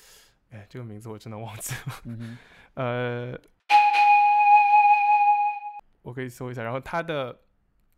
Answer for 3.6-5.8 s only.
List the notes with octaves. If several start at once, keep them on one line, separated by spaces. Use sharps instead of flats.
G#5
G#5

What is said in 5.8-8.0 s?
我可以搜一下，然后他的。